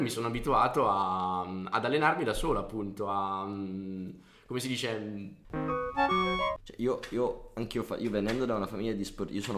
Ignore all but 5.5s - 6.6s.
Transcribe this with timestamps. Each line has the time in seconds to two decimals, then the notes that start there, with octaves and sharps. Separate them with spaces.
5.53 D#3 C4
5.68 B4 C#6 D#6
5.97 C#4 F#5 A5
6.09 F#3 F#4 C#6 D6
6.25 C5
6.39 C#5 D#5 B5 C6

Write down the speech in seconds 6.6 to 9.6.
Cioè, io, io, anche io, fa- io venendo da una famiglia di sport, io sono